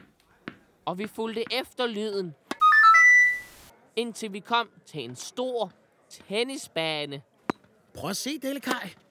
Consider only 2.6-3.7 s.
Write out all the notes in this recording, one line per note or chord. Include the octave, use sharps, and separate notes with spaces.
D#6
A6
E6
B6